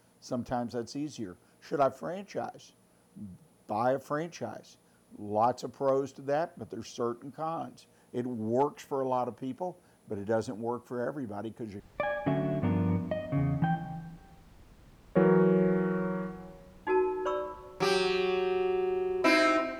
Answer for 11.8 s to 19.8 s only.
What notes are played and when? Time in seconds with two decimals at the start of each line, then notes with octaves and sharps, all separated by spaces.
12.00 D5 G#5
12.26 D3 F#3 A3 C#4 E5
12.62 G2 F3 B3 D4 A#4
13.11 D#5
13.32 E2 C#3
13.62 E3 G5
15.15 E3 F#3 A#4 C#5
16.87 D#4 F#4 A#4 A5
17.25 C5 D5 B5 C#6 E6
17.80 F#3 G4
19.24 C4 D#4 E4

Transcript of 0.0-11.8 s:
Sometimes that's easier. Should I franchise? Buy a franchise. Lots of pros to that, but there's certain cons. It works for a lot of people, but it doesn't work for everybody because you're